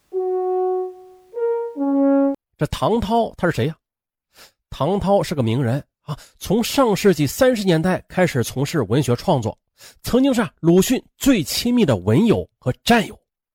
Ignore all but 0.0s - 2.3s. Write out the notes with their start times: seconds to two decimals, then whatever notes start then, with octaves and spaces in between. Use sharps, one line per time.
0.14 F#4
1.34 A#4
1.77 C#4